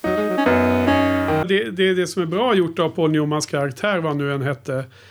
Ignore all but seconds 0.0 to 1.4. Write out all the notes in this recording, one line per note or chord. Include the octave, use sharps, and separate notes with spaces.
F#3 D#4
G#3
F#3
C#4
F#2 B3
C#4 D#4
D#3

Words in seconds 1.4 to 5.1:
Det, det, det som är bra gjort av Paul Newmans karaktär, vad nu än hette,